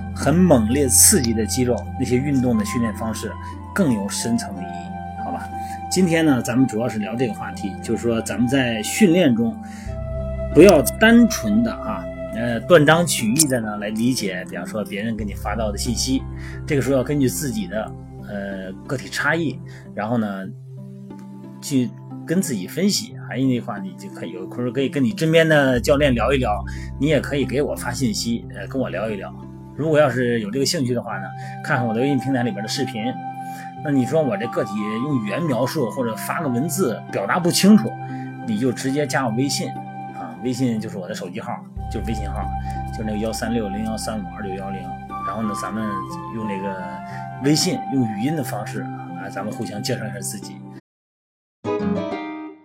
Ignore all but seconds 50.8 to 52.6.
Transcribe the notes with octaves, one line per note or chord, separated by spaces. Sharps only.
B3 D#4 G#4 A#4 B4
F#2 C#3 G#3
D#4 E4 D5 E5
D#4 G4 F5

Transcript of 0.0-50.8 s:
很猛烈、刺激的肌肉那些运动的训练方式更有深层的意义，好吧？今天呢，咱们主要是聊这个话题，就是说咱们在训练中不要单纯的啊。呃，断章取义的呢来理解，比方说别人给你发到的信息，这个时候要根据自己的呃个体差异，然后呢去跟自己分析。还有那话，你就可以有空可以跟你身边的教练聊一聊，你也可以给我发信息，呃，跟我聊一聊。如果要是有这个兴趣的话呢，看看我的微信平台里边的视频。那你说我这个体用语言描述或者发个文字表达不清楚，你就直接加我微信啊，微信就是我的手机号。就是微信号，就是那个幺三六零幺三五二六幺零，然后呢，咱们用那个微信用语音的方式啊，咱们互相介绍一下自己，